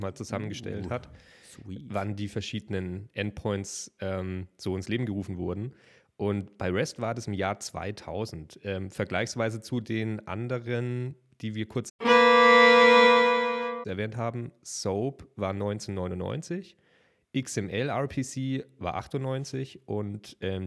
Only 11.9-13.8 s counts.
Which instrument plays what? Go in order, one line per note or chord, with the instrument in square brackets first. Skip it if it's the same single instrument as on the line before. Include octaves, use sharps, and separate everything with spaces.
[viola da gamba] A#3 B4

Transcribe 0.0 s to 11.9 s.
mal zusammengestellt uh, hat, sweet. wann die verschiedenen Endpoints ähm, so ins Leben gerufen wurden. Und bei REST war das im Jahr 2000. Ähm, vergleichsweise zu den anderen, die wir kurz